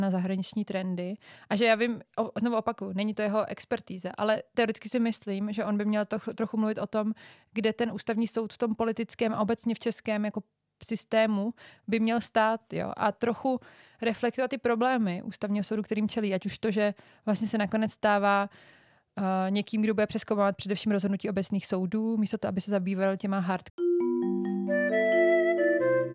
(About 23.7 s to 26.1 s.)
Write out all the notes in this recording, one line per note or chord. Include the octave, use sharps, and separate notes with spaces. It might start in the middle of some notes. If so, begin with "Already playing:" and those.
F4
B3
G3
G3
B3 D5
A4 E5
F4
F4
E4 D5
C3 C5